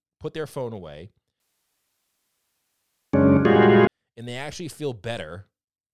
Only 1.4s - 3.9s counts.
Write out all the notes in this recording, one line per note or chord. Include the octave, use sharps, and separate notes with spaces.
F#2 C#3 G#3 C#4 D4
A#2 G3 G#3 F4 F#4 G#4